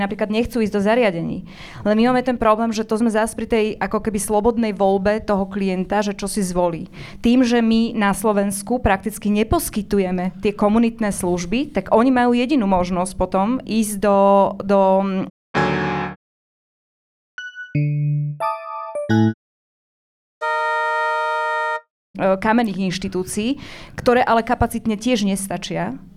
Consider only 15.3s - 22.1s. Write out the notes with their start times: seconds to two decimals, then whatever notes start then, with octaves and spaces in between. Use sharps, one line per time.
15.54 G#1 D#2 D3 F#3 G#5 G#6
17.38 F#6
17.75 D3
18.40 E5 A5 D6 D#6
18.95 D5
19.09 A2 A3 E4 G#5 F#6
20.42 A#4 D#5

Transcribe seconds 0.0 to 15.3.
napríklad nechcú ísť do zariadení. Ale my máme ten problém, že to sme zás pri tej ako keby slobodnej voľbe toho klienta, že čo si zvolí. Tým, že my na Slovensku prakticky neposkytujeme tie komunitné služby, tak oni majú jedinú možnosť potom ísť do, do e,